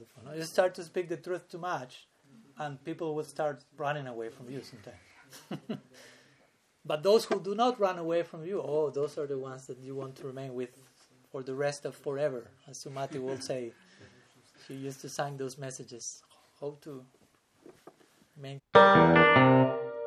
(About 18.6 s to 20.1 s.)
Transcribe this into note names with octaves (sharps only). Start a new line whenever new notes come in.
G3 A#4 D5
E2
D4
C3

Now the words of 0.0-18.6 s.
the phone. You start to speak the truth too much, and people will start running away from you sometimes. but those who do not run away from you, oh, those are the ones that you want to remain with for the rest of forever. As Sumati will say, she used to sing those messages. Hope to remain